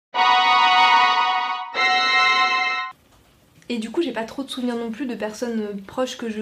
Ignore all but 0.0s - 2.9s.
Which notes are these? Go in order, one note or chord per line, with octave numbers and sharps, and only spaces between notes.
F#5 A#5 B5 C#6 D#6
F#5 C6 E6 A#6 C7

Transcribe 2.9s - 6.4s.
et du coup, j'ai pas trop de souvenirs non plus de personnes proches que je